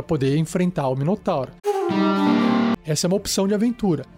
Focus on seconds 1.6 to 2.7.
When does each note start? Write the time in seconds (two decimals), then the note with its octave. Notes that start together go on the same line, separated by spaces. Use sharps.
1.65 G#4
1.73 G4
1.81 F4
1.91 G3 D#4
2.15 D4
2.27 A#3
2.39 C4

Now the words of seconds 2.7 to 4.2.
Essa é uma opção de aventura.